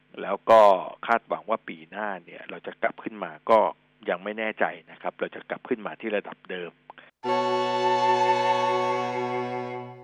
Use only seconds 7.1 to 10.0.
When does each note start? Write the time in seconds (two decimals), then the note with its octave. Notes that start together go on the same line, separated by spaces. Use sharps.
7.25 B2 F#4 C#5 A5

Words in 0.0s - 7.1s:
แล้วก็คาดหวังว่าปีหน้าเนี่ย เราจะกลับขึ้นมาก็ยังไม่แน่ใจนะครับ เราจะกลับขึ้นมาที่ระดับเดิม